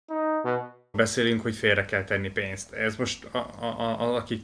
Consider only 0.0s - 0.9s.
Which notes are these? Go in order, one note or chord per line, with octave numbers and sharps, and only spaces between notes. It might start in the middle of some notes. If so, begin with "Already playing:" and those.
D#4
B2